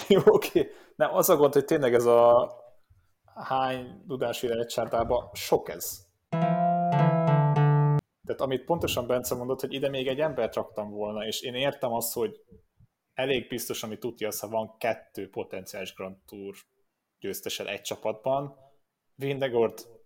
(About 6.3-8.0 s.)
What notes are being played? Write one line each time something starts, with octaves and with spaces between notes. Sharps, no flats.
E3
F3
D3
E3
D3
D3